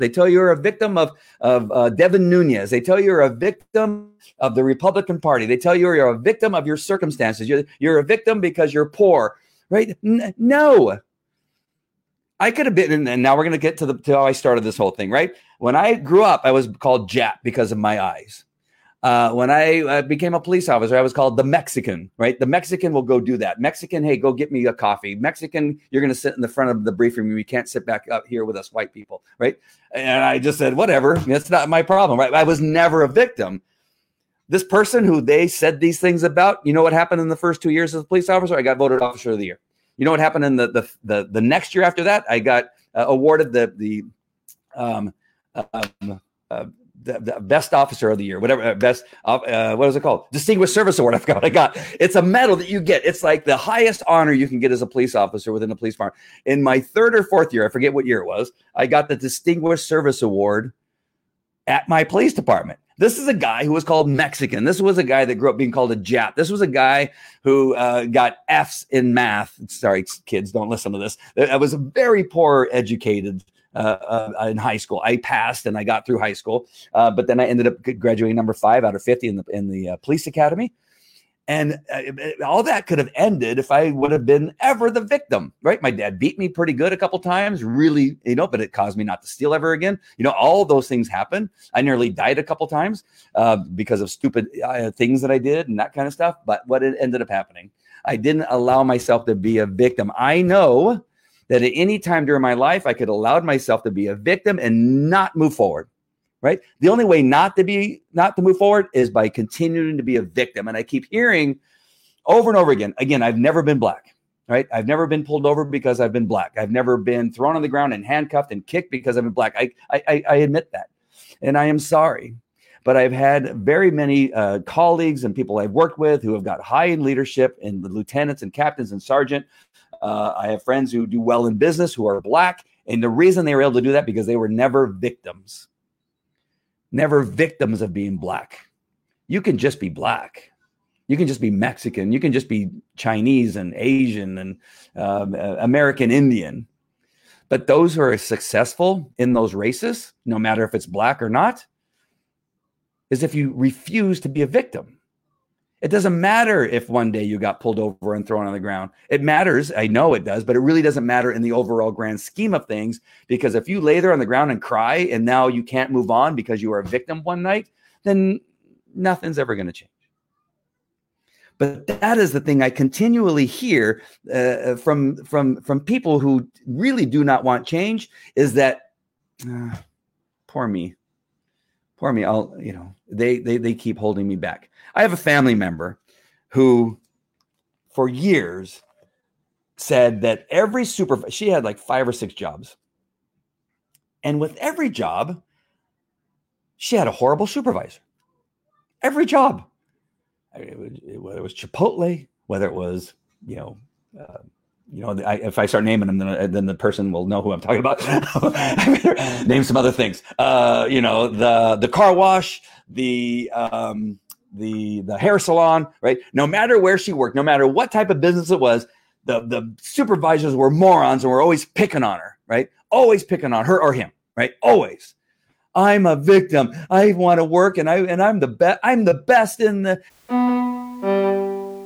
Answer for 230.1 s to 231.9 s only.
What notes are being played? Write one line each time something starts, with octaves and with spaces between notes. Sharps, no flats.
B3
G3